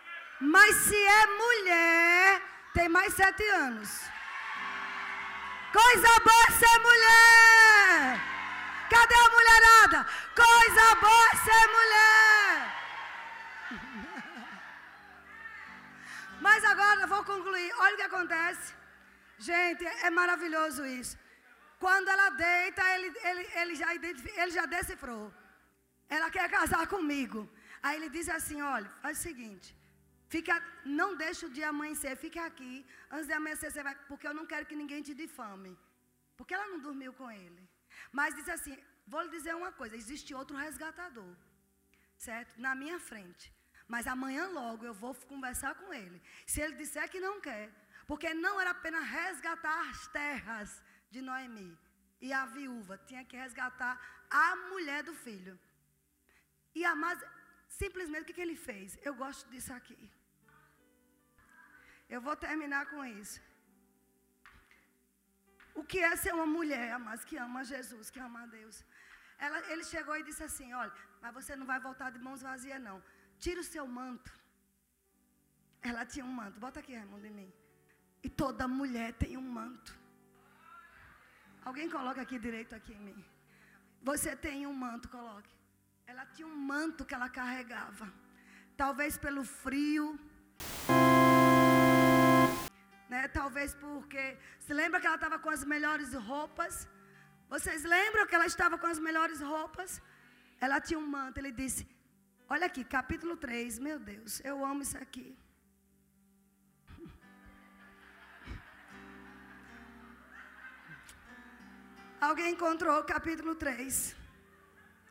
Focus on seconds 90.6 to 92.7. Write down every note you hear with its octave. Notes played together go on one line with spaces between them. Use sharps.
C3 C4 E4 F4 G#5 C6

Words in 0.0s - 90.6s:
Mas se é mulher, tem mais sete anos. Coisa boa é ser mulher. Cadê a mulherada? Coisa boa é ser mulher. Mas agora vou concluir. Olha o que acontece. Gente, é maravilhoso isso. Quando ela deita, ele, ele, ele, já, ele já decifrou. Ela quer casar comigo. Aí ele diz assim: olha, faz o seguinte. Fica, não deixa o dia amanhecer, fica aqui. Antes de amanhecer, você vai. Porque eu não quero que ninguém te difame. Porque ela não dormiu com ele. Mas diz assim: vou lhe dizer uma coisa: existe outro resgatador. Certo? Na minha frente. Mas amanhã logo eu vou conversar com ele. Se ele disser que não quer, porque não era apenas resgatar as terras de Noemi e a viúva, tinha que resgatar a mulher do filho. E Amaz, simplesmente o que ele fez? Eu gosto disso aqui. Eu vou terminar com isso. o que é ser uma mulher, mas que ama Jesus, que ama a Deus. Ela, ele chegou e disse assim: Olha, mas você não vai voltar de mãos vazias, não. Tira o seu manto. Ela tinha um manto. Bota aqui, Raimundo, em mim. E toda mulher tem um manto. Alguém coloca aqui direito aqui em mim. Você tem um manto, coloque. Ela tinha um manto que ela carregava. Talvez pelo frio,